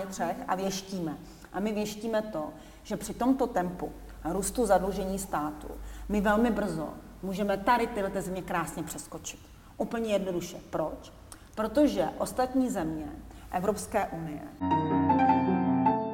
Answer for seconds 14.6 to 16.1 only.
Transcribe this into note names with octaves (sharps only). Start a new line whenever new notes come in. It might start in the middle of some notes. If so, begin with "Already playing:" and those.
Already playing: F#2 F#3 A#5
D#3 A#5
F#2
C4 A5
G5
C3 A5
F#3
C3
A3 A5